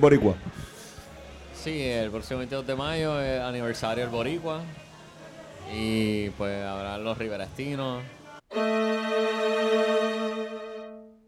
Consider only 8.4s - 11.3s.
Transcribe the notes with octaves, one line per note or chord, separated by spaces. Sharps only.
A3 D#5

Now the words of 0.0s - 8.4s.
Boricua? Sí, el próximo 22 de mayo es aniversario del Boricua. Y pues habrá los Riverestinos